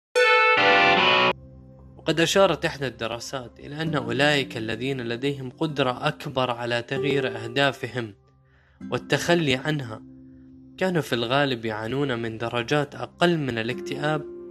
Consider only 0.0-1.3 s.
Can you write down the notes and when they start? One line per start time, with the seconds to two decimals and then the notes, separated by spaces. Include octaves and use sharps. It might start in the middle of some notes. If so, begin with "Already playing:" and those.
0.16 A4 B4
0.57 D4 F4 G4
0.97 F2 F#3 B4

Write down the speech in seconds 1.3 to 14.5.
وقد أشارت إحدى الدراسات إلى أن أولئك الذين لديهم قدرة أكبر على تغيير أهدافهم والتخلي عنها كانوا في الغالب يعانون من درجات أقل من الاكتئاب